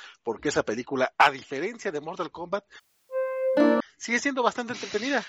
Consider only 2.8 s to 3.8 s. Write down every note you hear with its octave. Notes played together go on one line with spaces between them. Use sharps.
C5
A#3 D4 E4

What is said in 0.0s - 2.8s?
porque esa película, a diferencia de Mortal Kombat,